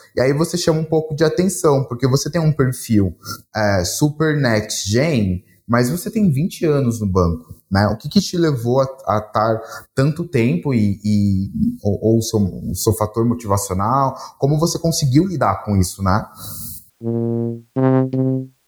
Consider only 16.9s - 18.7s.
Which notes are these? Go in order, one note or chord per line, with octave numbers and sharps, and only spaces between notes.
A#2
C3
C3